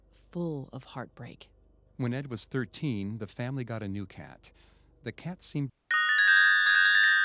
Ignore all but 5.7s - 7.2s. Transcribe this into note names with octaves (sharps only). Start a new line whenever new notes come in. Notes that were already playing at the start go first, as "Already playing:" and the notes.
D#6 F#6 A#6
A6
G#6
G6
G#6
G6
D#6 F#6 G#6
G6
G#6
A6
A#6